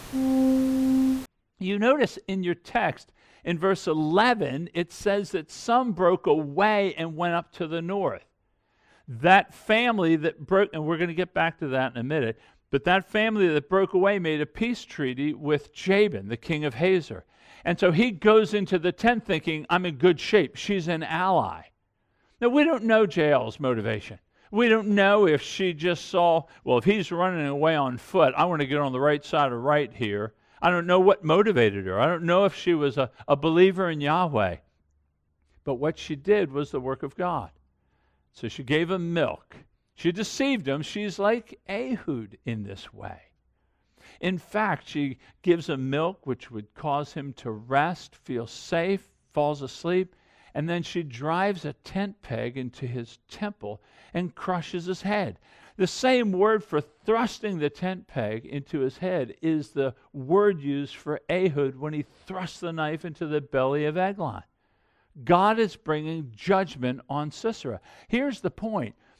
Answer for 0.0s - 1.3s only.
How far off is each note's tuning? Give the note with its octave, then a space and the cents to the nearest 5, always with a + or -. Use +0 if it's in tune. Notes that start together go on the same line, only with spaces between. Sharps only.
C4 +5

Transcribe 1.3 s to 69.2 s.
You notice in your text, in verse 11, it says that some broke away and went up to the north. That family that broke, and we're going to get back to that in a minute, but that family that broke away made a peace treaty with Jabin, the king of Hazor. And so he goes into the tent thinking, I'm in good shape. She's an ally. Now, we don't know Jael's motivation. We don't know if she just saw, well, if he's running away on foot, I want to get on the right side of right here. I don't know what motivated her. I don't know if she was a, a believer in Yahweh. But what she did was the work of God. So she gave him milk. She deceived him. She's like Ehud in this way. In fact, she gives him milk which would cause him to rest, feel safe, falls asleep, and then she drives a tent peg into his temple and crushes his head. The same word for thrusting the tent peg into his head is the word used for Ehud when he thrusts the knife into the belly of Eglon. God is bringing judgment on Sisera. Here's the point